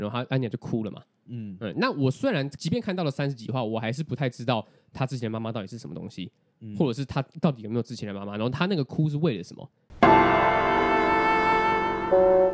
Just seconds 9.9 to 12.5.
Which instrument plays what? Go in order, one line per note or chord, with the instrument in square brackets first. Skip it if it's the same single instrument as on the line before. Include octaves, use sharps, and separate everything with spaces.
[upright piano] G1 C2 [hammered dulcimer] F3 G4 [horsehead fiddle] A4
[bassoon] F#3